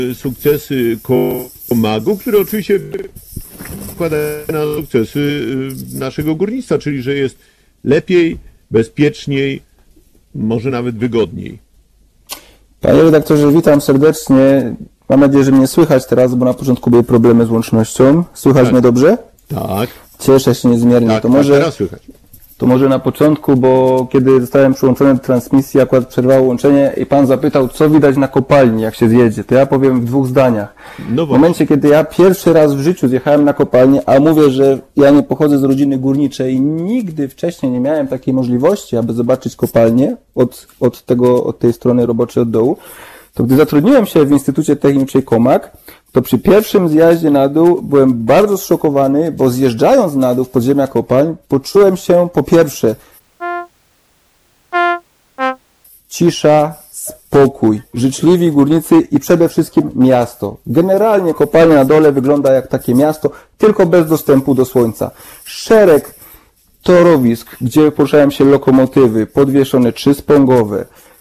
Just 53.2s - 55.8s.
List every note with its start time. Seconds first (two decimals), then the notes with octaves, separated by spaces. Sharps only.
53.41 F4
54.73 F4
55.39 C4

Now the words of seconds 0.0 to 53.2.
e, sukcesy Komagu, które oczywiście składają na sukcesy y, naszego górnictwa, czyli że jest lepiej, bezpieczniej, może nawet wygodniej. Panie redaktorze, witam serdecznie. Mam nadzieję, że mnie słychać teraz, bo na początku były problemy z łącznością. Słychać Tak. mnie dobrze? Tak, Cieszę się niezmiernie. tak, to, tak może, teraz słychać. To może na początku, bo kiedy zostałem przyłączony do transmisji, akurat przerwało łączenie i pan zapytał, co widać na kopalni, jak się zjedzie. To ja powiem w dwóch zdaniach. No W momencie, kiedy ja pierwszy raz w życiu zjechałem na kopalnię, a mówię, że ja nie pochodzę z rodziny górniczej i nigdy wcześniej nie miałem takiej możliwości, aby zobaczyć kopalnię od, od tego, od tej strony roboczej od dołu, to gdy zatrudniłem się w Instytucie Technicznej Komak, to przy pierwszym zjaździe na dół byłem bardzo zszokowany, bo zjeżdżając na dół w podziemia kopalń, poczułem się po pierwsze